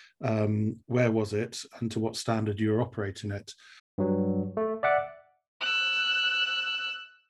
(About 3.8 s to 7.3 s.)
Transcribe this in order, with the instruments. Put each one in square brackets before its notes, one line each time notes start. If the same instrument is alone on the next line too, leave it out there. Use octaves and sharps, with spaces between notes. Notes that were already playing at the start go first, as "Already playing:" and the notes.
[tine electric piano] G2 F#3
A3
D5 E5 F#5 D6
[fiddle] E6 F#6